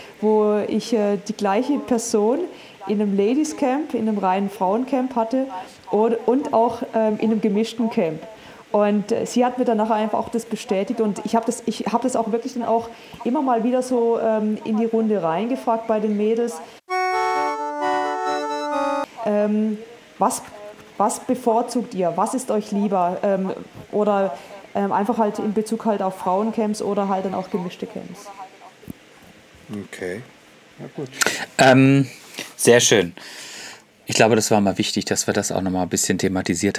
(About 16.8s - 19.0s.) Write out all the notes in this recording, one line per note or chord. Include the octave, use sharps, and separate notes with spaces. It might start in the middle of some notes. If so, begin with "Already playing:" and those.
F#4 C#6
A4
D4
D4
F#4 B5
A4
D4 E6
D4 E6
C#4 D#6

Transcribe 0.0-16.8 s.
wo ich äh, die gleiche Person in einem Ladies Camp, in einem reinen Frauencamp hatte und, und auch ähm, in einem gemischten Camp. Und äh, sie hat mir dann nachher einfach auch das bestätigt und ich habe das, hab das auch wirklich dann auch immer mal wieder so ähm, in die Runde reingefragt bei den Mädels,